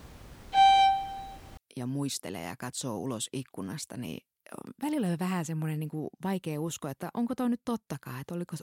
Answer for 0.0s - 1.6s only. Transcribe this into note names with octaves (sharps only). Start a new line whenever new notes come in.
G5